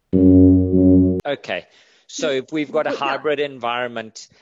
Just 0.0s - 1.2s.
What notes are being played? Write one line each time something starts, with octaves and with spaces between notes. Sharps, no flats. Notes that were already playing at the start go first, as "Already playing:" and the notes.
F#2
F#2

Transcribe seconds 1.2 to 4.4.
Okay. So if we've got a hybrid environment,